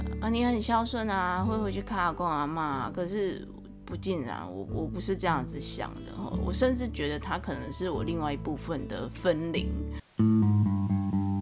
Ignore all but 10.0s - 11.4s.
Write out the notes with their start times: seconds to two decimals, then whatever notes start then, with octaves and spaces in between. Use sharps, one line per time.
10.19 A2
10.42 G#2
10.66 G2
10.90 G2
11.13 G2